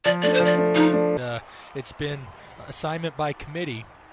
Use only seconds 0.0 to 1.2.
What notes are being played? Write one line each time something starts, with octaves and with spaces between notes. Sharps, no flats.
F3 D5
A3 D4 D5
C5
F3
D5
A3 D4
F3 D#4
A3 D4